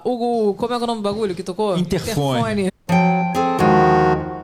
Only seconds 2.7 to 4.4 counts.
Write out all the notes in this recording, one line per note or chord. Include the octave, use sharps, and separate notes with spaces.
F3 F#3 G5
C4 G#4 A4
D#2 D3 D#3 F3 G#3 F#4